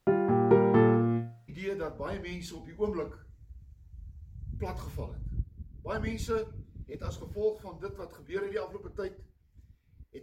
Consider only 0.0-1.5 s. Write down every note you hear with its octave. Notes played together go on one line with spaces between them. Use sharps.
G3 F4
A#2 G4
G3 A#4
A#2 A4